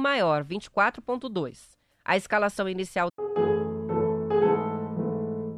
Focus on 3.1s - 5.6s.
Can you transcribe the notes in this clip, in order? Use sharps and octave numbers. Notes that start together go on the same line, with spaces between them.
G#4
F#2 E3 A3 G#4
F#2 E3 A3 A4
G#4
G#2 E3 A3 A4
G#2 E3 A3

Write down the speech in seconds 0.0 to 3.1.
maior, 24,2. A escalação inicial